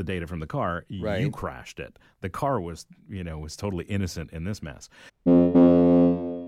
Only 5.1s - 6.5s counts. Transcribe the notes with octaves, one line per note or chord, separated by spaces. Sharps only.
F2
F2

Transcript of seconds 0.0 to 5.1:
data from the car right. you crashed it the car was you know was totally innocent in this mess